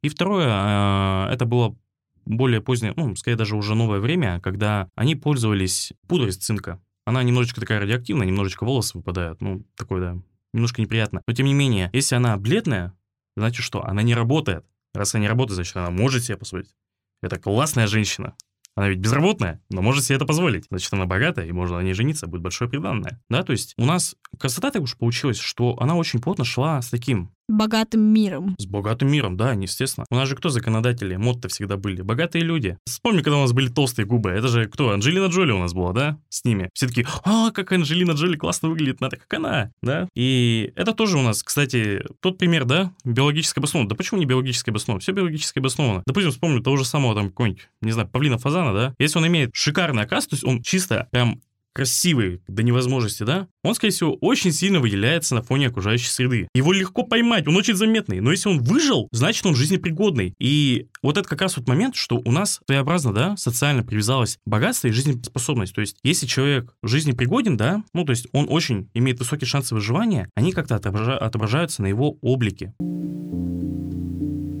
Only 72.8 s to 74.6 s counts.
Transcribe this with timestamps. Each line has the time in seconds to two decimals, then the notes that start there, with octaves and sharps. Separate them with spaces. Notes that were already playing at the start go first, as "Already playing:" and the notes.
Already playing: D3 F3
73.03 D3
73.32 F2
73.61 D3
73.91 F2
74.21 D3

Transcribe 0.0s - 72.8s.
И второе, а, это было более позднее, ну, скорее даже уже новое время, когда они пользовались пудрой из цинка. Она немножечко такая радиоактивная, немножечко волосы выпадают, ну, такое, да, немножко неприятно. Но тем не менее, если она бледная, значит что? Она не работает. Раз она не работает, значит, она может себе позволить. Это классная женщина. Она ведь безработная, но может себе это позволить. Значит, она богатая, и можно на ней жениться, будет большое приданное. Да, то есть у нас красота так уж получилась, что она очень плотно шла с таким богатым миром. С богатым миром, да, естественно. У нас же кто законодатели? Мод-то всегда были. Богатые люди. Вспомни, когда у нас были толстые губы. Это же кто? Анджелина Джоли у нас была, да? С ними. Все таки а, как Анджелина Джоли классно выглядит, надо как она, да? И это тоже у нас, кстати, тот пример, да, биологически обоснован. Да почему не биологически обоснован? Все биологически обосновано. Допустим, вспомню того же самого там какой-нибудь, не знаю, павлина фазана, да? Если он имеет шикарный окрас, то есть он чисто прям красивый до невозможности, да, он, скорее всего, очень сильно выделяется на фоне окружающей среды. Его легко поймать, он очень заметный, но если он выжил, значит, он жизнепригодный. И вот это как раз вот момент, что у нас своеобразно, да, социально привязалось богатство и жизнеспособность. То есть, если человек жизнепригоден, да, ну, то есть он очень имеет высокие шансы выживания, они как-то отображаются на его облике.